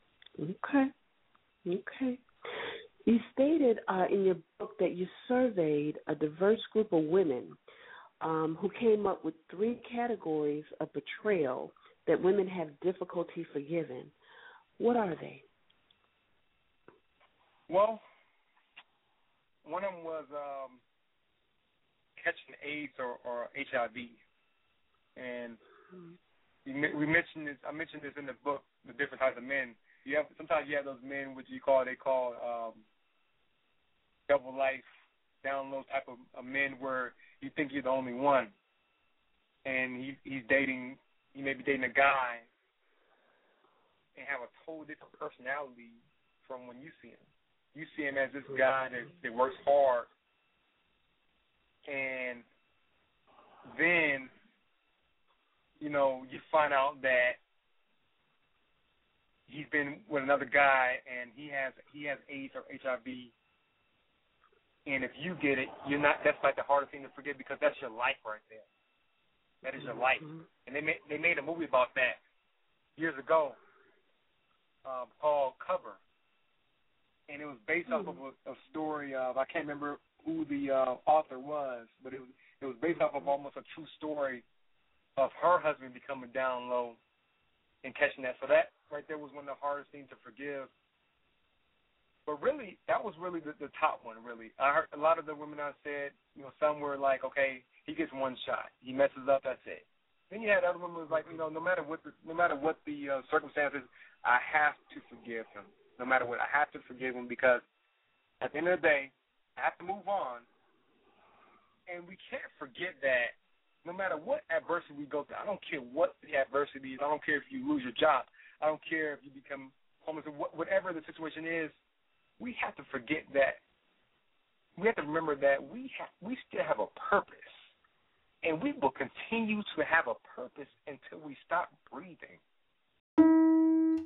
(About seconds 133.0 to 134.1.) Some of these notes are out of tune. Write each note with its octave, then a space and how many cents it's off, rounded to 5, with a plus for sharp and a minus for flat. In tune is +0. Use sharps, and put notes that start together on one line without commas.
E4 -45